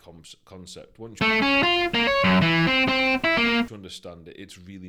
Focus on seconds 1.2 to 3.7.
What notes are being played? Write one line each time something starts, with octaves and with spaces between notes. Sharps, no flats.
A3
C#4
F4
A#3
C#5
F#2
E3
C4
C4
E4
A#3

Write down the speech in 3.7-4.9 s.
you understand it, it's really